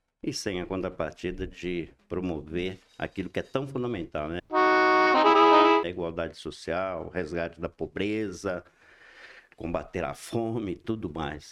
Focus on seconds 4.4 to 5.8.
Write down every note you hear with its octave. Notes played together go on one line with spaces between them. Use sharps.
D#4 F#4
C4 D#4
E4 G#4
E4 G#4
D#4
E4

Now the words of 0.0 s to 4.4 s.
e sem a contrapartida de promover aquilo que é tão fundamental, né?